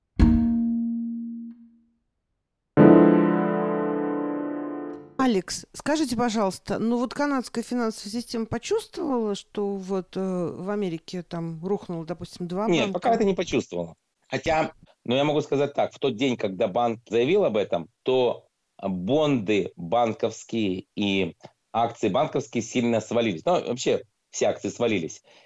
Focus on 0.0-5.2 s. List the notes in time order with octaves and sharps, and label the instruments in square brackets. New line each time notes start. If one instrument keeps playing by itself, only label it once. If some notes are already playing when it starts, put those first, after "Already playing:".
[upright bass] A#3 D#4
[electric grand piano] D3 F3 G#3 B3 E4